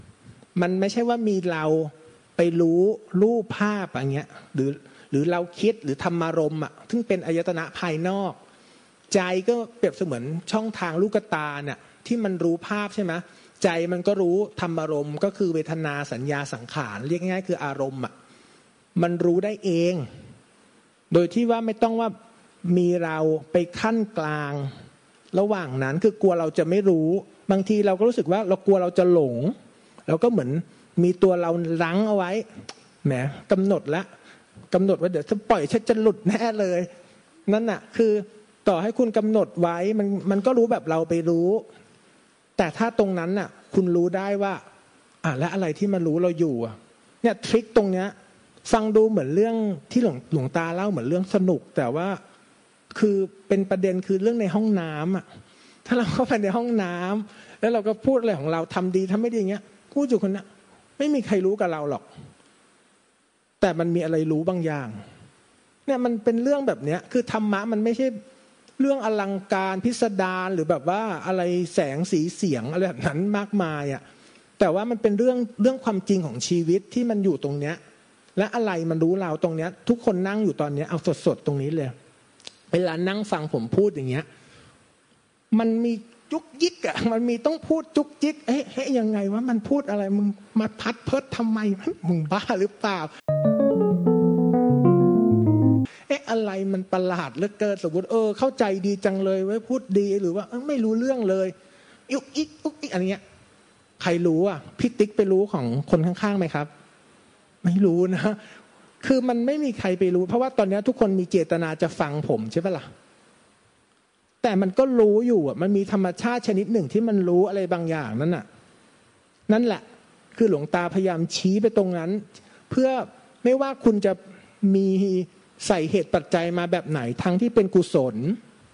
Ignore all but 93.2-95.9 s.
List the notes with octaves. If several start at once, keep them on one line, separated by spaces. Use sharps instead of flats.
D3 D#5
A3 D5
C#4 C#5
F#3 A4
G#4
F3
B3 A4
F3
B3
B3
C#3
F#3 F4
B3
A3
A2
A2 D#4
C4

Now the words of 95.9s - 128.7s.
เอ๊ะอะไรมันประหลาดเหลือเกินสมมติเออ เข้าใจดีจังเลยไว้พูดดีหรือว่าไม่รู้เรื่องเลยยุกอิกยุกอิกอะไรเงี้ยใครรู้อะพี่ติ๊กไปรู้ของคนข้างๆไหมครับไม่รู้นะคือมันไม่มีใครไปรู้ เพราะว่าตอนนี้ทุกคนมีเจตนาจะฟังผมใช่ปะล่ะแต่มันก็รู้อยู่อะ มันมีธรรมชาติชนิดหนึ่งที่มันรู้อะไรบางอย่างนั่นอะนั่นแหละคือหลวงตาพยายามชี้ไปตรงนั้นเพื่อไม่ว่าคุณจะมีใส่เหตุปัจจัยมาแบบไหนทั้งที่เป็นกุศล